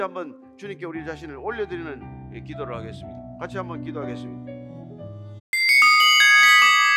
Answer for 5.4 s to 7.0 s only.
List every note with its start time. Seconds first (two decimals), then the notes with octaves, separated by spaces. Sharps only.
5.53 C7
5.69 C#7
5.82 D#6
6.00 F#7
6.20 G#6
6.43 B6
6.62 D6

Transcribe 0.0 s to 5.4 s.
한번 주님께 우리 자신을 올려드리는 기도를 하겠습니다. 같이 한번 기도하겠습니다.